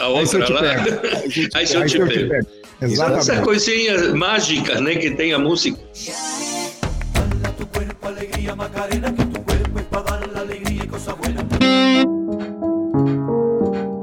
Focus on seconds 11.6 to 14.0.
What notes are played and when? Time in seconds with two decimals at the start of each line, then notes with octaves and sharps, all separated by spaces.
11.61 G3 C4
11.95 E4
12.28 G#3
12.62 E4
12.94 C#3
13.28 A#3
13.61 G3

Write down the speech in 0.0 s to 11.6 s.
eu outra lá. Aí se eu te pego. Exatamente. essas coisinhas mágicas né, que tem a música. Macarena, que tu cuerpo es para dar la alegría y cosa buena.